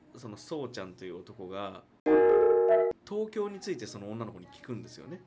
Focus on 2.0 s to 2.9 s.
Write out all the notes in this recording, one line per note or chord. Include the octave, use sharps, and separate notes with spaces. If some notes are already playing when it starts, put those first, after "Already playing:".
D#4 F#4 A#4 D#5 G#5
G#4
A4
E5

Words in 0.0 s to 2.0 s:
そのそうちゃんという男が